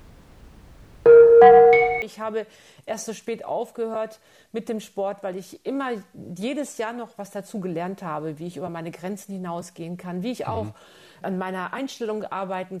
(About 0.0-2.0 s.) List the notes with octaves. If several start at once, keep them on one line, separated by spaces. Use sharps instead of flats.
A#4
F#5
C#7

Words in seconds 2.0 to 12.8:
ich habe erst erst so spät aufgehört mit dem Sport, weil ich immer jedes Jahr noch was dazu gelernt habe, wie ich über meine Grenzen hinausgehen kann, wie ich auch mhm. an meiner Einstellung arbeiten